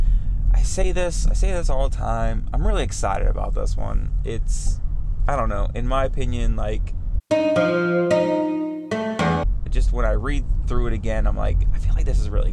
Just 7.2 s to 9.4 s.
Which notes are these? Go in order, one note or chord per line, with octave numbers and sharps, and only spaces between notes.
D#4
F3
D#4
A3
E2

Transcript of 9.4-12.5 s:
just when I read through it again, I'm like, I feel like this is really